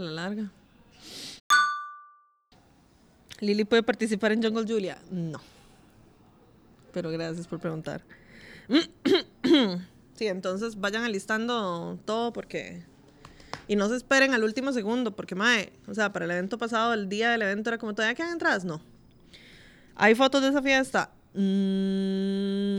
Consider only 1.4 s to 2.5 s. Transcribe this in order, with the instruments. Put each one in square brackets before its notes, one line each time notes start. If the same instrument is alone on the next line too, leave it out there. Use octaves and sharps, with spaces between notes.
[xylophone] D6 F#6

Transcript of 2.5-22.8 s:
¿Lili puede participar en Jungle Julia? No. Pero gracias por preguntar. sí, entonces vayan alistando todo porque... Y no se esperen al último segundo, porque, mae, o sea, para el evento pasado, el día del evento era como, ¿todavía quedan entradas? No. ¿Hay fotos de esa fiesta? Mm,